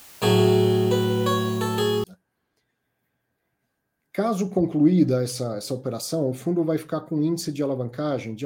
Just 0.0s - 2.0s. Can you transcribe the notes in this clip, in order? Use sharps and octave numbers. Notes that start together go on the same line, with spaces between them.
A2 F#3 A3 G#4
B4
C#5
A4
G#4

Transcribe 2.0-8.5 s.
Né? Caso concluída essa, essa operação, o fundo vai ficar com um índice de alavancagem de